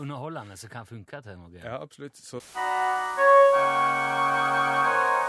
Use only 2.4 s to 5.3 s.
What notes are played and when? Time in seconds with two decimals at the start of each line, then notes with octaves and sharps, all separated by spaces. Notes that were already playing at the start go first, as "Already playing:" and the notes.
2.56 D#4 F#4 D5 F#5 A#5 B5
3.17 C#5
3.53 C#3 A#3 D#4 F#5 G5 C#6
4.83 A#4 C5 C#5 D#5 F#5 G#5